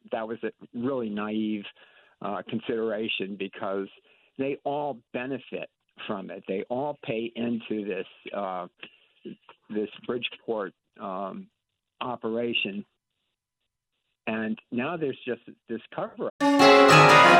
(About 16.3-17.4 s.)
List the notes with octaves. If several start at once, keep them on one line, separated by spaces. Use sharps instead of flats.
C#4
A#3 C4 C#4 F#4 G#4 E5
F2 D3 A#4 D5 E5 G#5 D#6
A#2 F#4 D#5 F5 B5 D#6
F3 B3 F4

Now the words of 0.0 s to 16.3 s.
that was a really naive uh, consideration because they all benefit from it. They all pay into this uh, this Bridgeport um, operation. And now there's just this cover